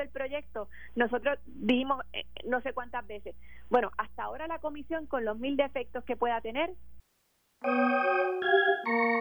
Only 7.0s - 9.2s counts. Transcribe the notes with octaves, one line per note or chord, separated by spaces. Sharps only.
B3 C#5 G5 D#6
F#4
G4 F5 G#6
A#3 A#5 C#6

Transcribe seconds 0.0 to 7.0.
el proyecto, nosotros dijimos eh, no sé cuántas veces, bueno, hasta ahora la comisión con los mil defectos que pueda tener